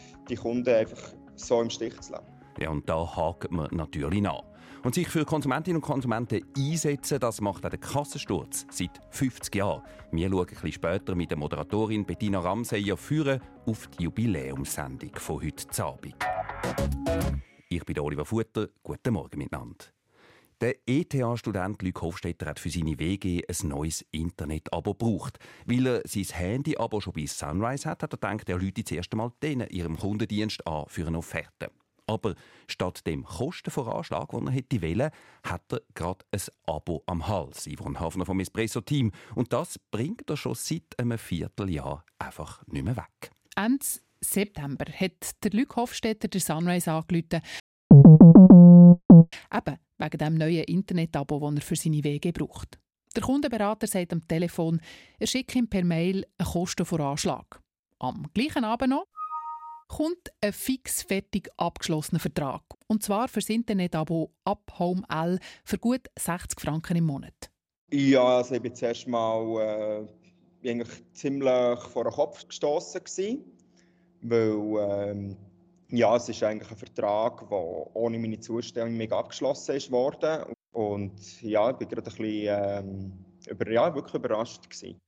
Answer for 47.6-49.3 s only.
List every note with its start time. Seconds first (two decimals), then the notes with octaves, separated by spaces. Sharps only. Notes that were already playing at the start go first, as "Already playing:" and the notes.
47.91 C#3
48.05 D#3
48.21 E3
48.35 F#3
48.50 F3
49.10 E3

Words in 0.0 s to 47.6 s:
die Kunden einfach so im Stich zu lassen. Ja, und da hakt man natürlich nach. Und sich für Konsumentinnen und Konsumenten einsetzen, das macht auch der Kassensturz seit 50 Jahren. Wir schauen ein bisschen später mit der Moderatorin Bettina Ramseyer führen auf die Jubiläumssendung von heute Abend. Ich bin Oliver Futter. Guten Morgen miteinander. Der ETH-Student Luc Hofstetter hat für seine WG ein neues Internet-Abo gebraucht. Weil er sein Handy-Abo schon bei Sunrise hat, hat er gedacht, er rufe zuerst einmal denen ihrem Kundendienst an für eine Offerte. Aber statt dem Kostenvoranschlag, den er hätte wollen, hat er gerade ein Abo am Hals. Yvonne Hafner vom Espresso-Team. Und das bringt er schon seit einem Vierteljahr einfach nicht mehr weg. Ende September hat der Luc Hofstetter der Sunrise angerufen,